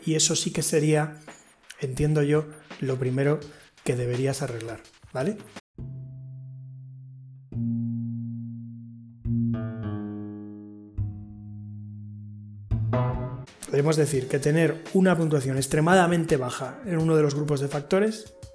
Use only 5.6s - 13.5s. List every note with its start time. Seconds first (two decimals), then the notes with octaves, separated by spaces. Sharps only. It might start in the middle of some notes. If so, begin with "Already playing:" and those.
5.78 C3
7.52 A#2
9.25 A#2
9.54 A2
9.83 G#2
10.98 G#2
12.71 A2
12.93 B2
13.14 C#3